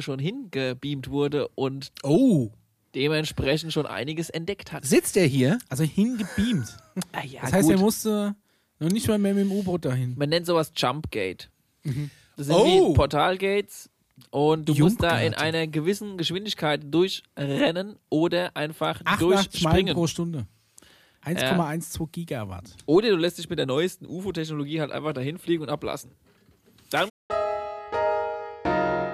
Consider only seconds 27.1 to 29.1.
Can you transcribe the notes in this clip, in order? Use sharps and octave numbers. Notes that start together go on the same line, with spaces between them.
G#4 D#5 E5
G#4 A#4 D#5
C#3 F#3 D#4 F4 A#4